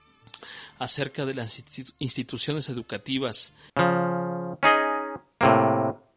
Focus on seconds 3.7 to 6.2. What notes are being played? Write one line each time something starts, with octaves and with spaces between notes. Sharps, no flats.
C#3 F3
C#4 D#4 G#4 D#5
A2 C3 A#3